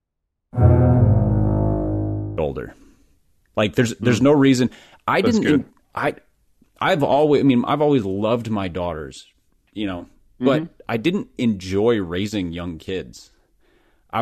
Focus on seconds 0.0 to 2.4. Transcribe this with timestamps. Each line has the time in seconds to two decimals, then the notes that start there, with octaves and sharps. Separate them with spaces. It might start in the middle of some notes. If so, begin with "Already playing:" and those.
0.55 F2 G#2 B2
0.92 G#1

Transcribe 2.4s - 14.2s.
older. Like there's there's mm. no reason I that's didn't I I've always I mean I've always loved my daughters, you know, but mm-hmm. I didn't enjoy raising young kids. I